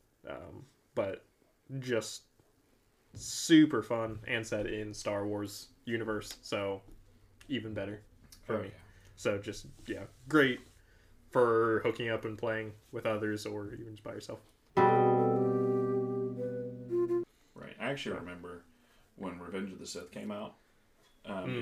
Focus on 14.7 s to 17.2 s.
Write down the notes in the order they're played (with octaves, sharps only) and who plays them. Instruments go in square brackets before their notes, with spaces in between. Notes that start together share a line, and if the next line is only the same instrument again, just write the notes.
[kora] B2 G3 C4 [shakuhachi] G#4
[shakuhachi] A4
G#4
A4
G4
B4
F4
F4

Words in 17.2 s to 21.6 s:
Right. I actually remember when Revenge of the Sith came out. Um, Mm.